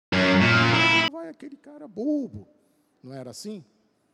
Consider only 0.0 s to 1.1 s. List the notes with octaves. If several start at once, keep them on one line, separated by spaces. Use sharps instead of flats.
F#2
A#2
E4